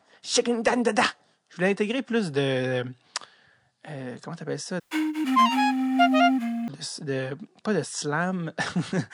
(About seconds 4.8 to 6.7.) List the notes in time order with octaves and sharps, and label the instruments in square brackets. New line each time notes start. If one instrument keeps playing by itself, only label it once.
[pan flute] D#4
D#4
C4
[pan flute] A#3 [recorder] C6
[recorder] A#5
[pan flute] C4
[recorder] G#5
F5
D#5
F5
[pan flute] A#3